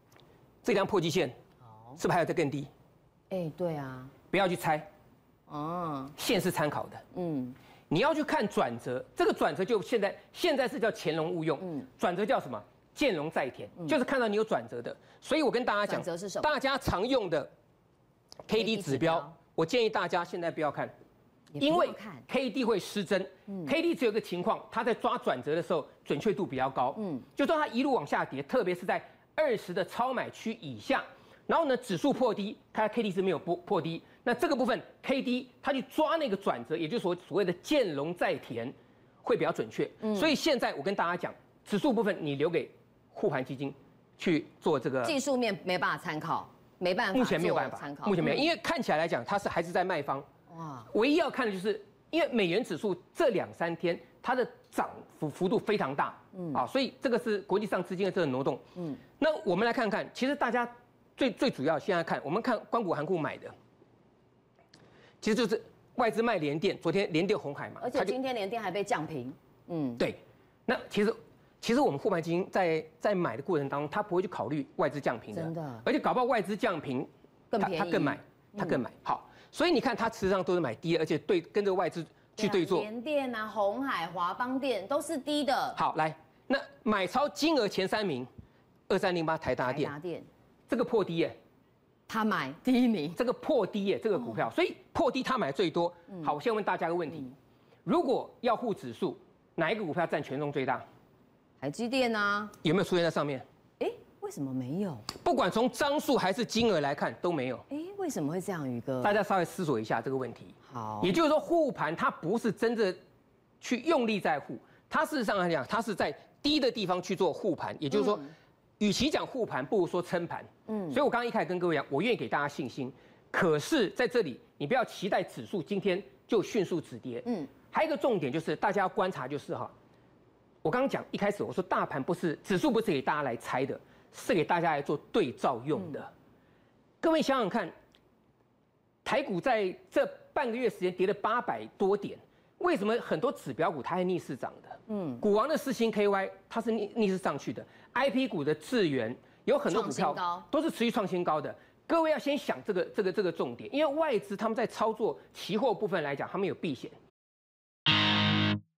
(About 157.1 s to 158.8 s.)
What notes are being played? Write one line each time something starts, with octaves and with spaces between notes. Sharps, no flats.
G#2 D#3